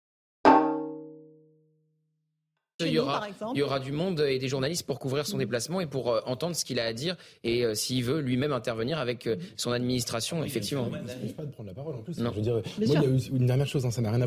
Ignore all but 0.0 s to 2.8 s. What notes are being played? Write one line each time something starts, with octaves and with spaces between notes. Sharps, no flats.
D#3 C#4 A5